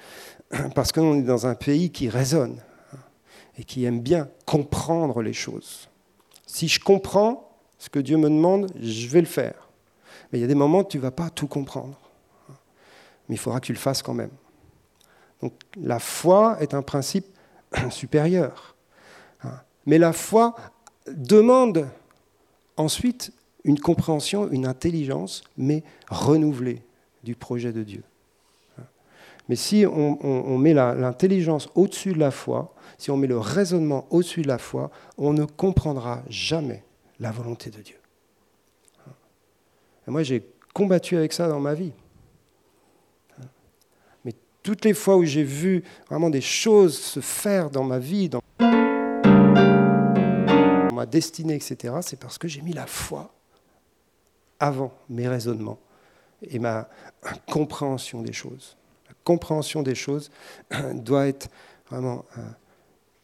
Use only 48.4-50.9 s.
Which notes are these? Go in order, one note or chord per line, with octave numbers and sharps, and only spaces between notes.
A#3 B4 F5
C#4 A4
C#3 G3 A3 D4 A#4
G4 F5
F#2
C#4 D4 A#4 D#5 F#5 A5